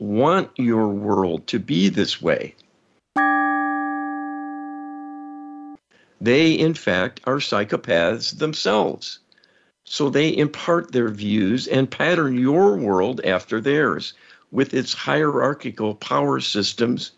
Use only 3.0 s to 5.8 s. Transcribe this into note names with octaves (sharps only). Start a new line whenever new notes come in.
D4 G5 D6 G#6 A#6